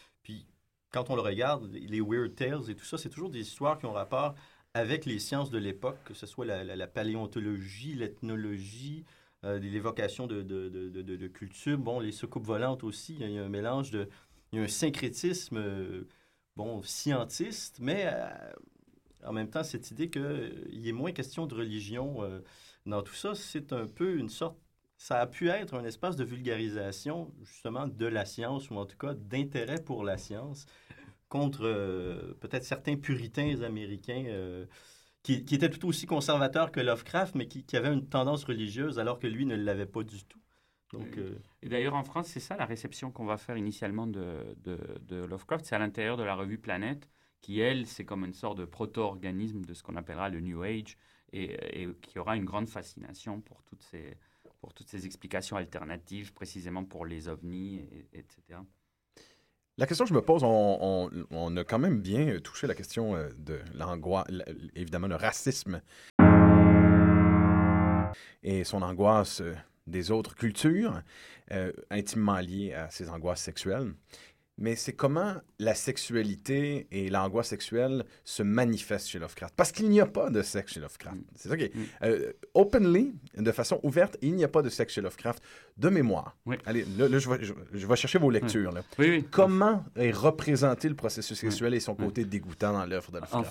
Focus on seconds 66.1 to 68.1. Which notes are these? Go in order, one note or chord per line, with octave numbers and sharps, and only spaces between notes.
F2 G#2